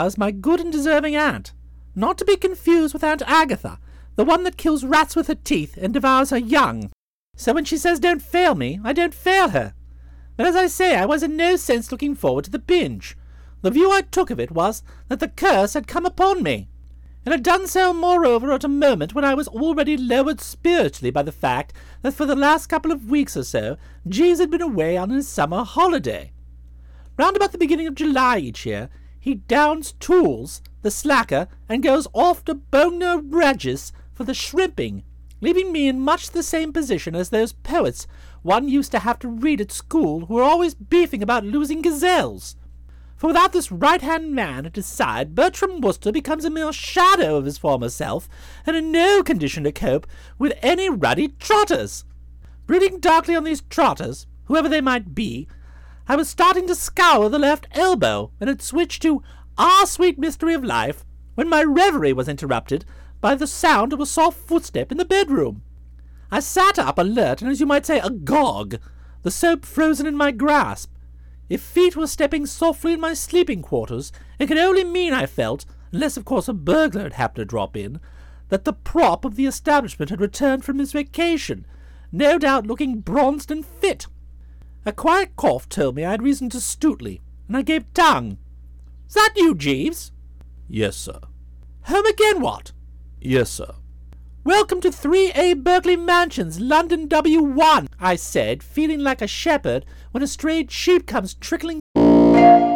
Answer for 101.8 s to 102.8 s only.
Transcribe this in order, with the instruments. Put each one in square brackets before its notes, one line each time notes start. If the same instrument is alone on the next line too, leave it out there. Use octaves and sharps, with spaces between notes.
[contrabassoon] A#1
[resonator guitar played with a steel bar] A#3 E5 F5